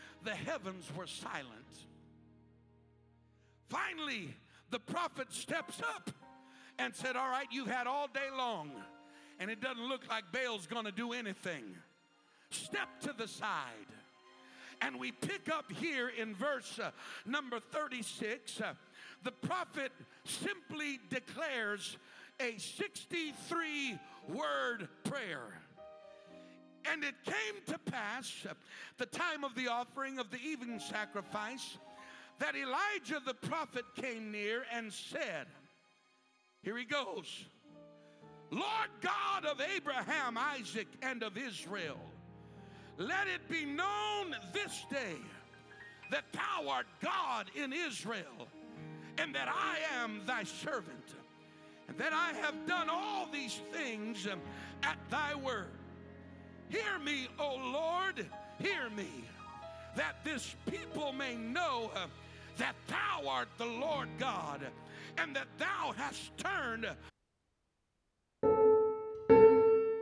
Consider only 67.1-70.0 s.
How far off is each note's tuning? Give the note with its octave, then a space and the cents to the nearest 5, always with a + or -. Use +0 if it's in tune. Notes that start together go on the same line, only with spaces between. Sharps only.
A4 -15
A4 +20